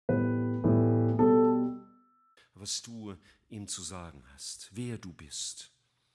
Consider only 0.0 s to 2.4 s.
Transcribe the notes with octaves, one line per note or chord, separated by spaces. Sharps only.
A2 E3 G3 B3 B4
A2 E3 G3 B3
B2 G3 B3 A4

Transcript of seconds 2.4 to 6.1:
was du ihm zu sagen hast, wer du bist.